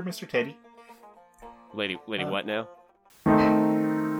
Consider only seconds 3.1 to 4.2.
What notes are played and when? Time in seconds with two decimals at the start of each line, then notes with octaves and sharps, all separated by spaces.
3.26 D#3 A3 C4 D#4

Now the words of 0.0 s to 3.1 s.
Mr. Teddy. Lady, lady, Uh, what now?